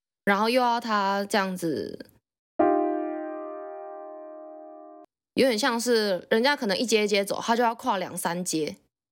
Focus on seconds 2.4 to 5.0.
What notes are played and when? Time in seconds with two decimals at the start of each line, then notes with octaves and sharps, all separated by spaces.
2.59 D#4 F4 G4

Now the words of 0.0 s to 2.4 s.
然后又要他这样子，